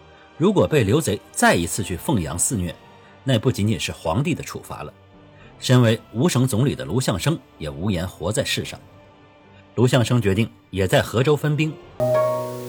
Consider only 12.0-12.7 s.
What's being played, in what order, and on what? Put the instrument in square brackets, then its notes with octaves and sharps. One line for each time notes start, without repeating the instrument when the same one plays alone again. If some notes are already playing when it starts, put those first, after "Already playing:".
Already playing: [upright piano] B2 [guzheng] D#4 G4 D#5
[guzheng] A#4 C#5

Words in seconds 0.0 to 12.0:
如果被刘贼再一次去凤阳肆虐，那不仅仅是皇帝的处罚了，身为五省总理的卢象升也无颜活在世上。卢象升决定也在河州分兵，